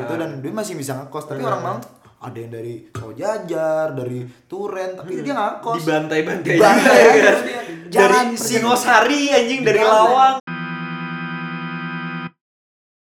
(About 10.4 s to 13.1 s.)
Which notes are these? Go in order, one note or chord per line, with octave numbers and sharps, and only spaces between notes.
E3 F3 B3 G5 D#6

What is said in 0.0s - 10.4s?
itu dan dia masih bisa ngekos, tapi orang tuh ada yang dari Sojajar, dari Turen, tapi dia nggak ngekos. Dibantai-bantai. Dibantai aja kan. dia. Jalan Dari Singosari anjing dari Lawang